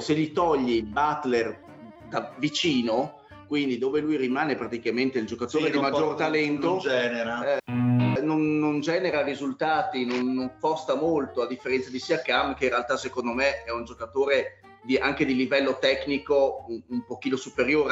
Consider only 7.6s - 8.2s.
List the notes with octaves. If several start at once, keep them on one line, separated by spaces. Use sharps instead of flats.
B2
G3 D#4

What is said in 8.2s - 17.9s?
Eh, non, non genera risultati, non, non, costa molto, a differenza di Siakam, che in realtà secondo me è un giocatore di, anche di livello tecnico un, un pochino superiore